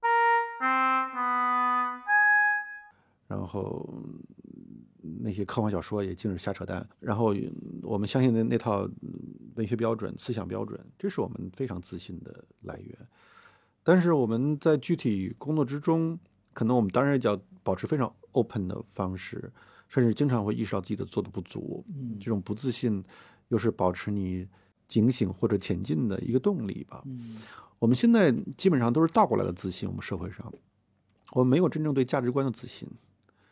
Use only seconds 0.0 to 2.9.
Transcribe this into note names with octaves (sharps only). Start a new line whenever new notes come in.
A#4
C4
B3
G#5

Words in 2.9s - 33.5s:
然后那些科幻小说也尽是瞎扯淡。然后我们相信的那套文学标准、思想标准，这是我们非常自信的来源。但是我们在具体工作之中，可能我们当然要保持非常 open 的方式，甚至经常会意识到自己的做的不足。嗯，这种不自信又是保持你警醒或者前进的一个动力吧。嗯，我们现在基本上都是倒过来的自信。我们社会上，我们没有真正对价值观的自信，